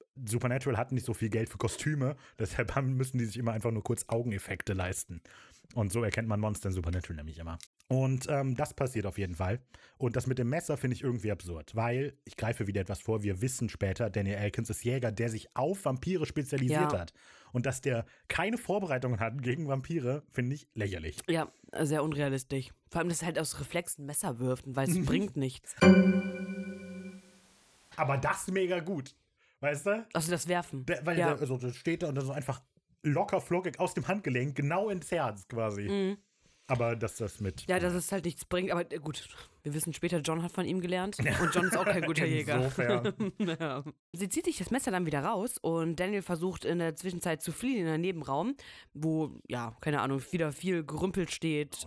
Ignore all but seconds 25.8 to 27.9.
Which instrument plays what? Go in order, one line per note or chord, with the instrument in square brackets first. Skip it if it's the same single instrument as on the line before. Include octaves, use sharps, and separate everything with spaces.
[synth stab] F#2 F#3 G3 C5 F#6 D7